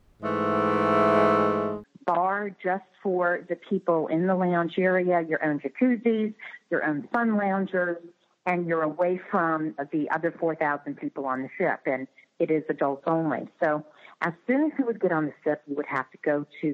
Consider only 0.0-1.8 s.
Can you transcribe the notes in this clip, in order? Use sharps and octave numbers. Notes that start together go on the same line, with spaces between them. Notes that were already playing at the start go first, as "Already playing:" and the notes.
G#2 E3 G#3 A3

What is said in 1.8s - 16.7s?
bar just for the people in the lounge area, your own jacuzzis, your own sun loungers, and you're away from the other 4,000 people on the ship, and it is adults only. So as soon as you would get on the ship, you would have to go to